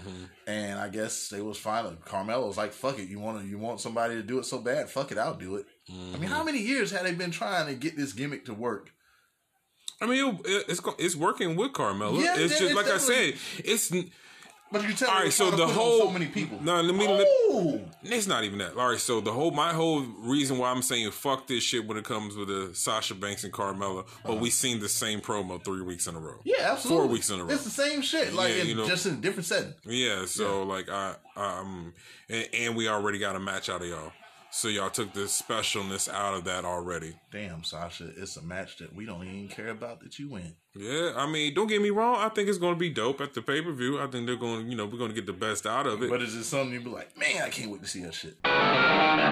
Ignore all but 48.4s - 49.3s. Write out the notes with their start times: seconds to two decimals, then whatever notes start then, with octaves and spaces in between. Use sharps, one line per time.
48.46 C#3 B4
48.61 G2 A4
48.73 C3 A#4
48.88 G2 D#3
49.01 D#3
49.18 D2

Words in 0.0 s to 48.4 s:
and I guess they was fine. Carmella was like, "Fuck it, you want to, you want somebody to do it so bad? Fuck it, I'll do it." I mean, how many years had they been trying to get this gimmick to work? I mean, it, it's it's working with Carmella. Yeah, it's just it's like I said. It's But you tell all me, right. So the put it on whole so many people. No, let me. Let, Oh, It's not even that. All right, so the whole my whole reason why I'm saying fuck this shit when it comes with the Sasha Banks and Carmella, but we seen the same promo three weeks in a row. yeah, absolutely. Four weeks in a row. It's the same shit, like Yeah, in, you know. just in a different setting. Yeah, so like I um and, and we already got a match out of y'all. So y'all took the specialness out of that already. Damn, Sasha, it's a match that we don't even care about that you win. Yeah, I mean, don't get me wrong. I think it's going to be dope at the pay per view. I think they're going, you know, we're going to get the best out of it. But is it something you be like, man, I can't wait to see that shit?